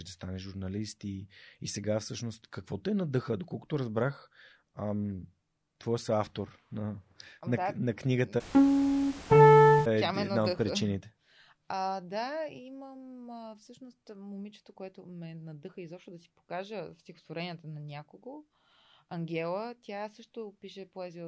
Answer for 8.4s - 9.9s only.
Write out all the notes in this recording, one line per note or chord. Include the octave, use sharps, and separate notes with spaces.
C#4
D3 A4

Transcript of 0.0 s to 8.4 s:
да станеш журналист и, и сега всъщност какво те надъха? Доколкото разбрах, ам, твой са автор на, на, да, на книгата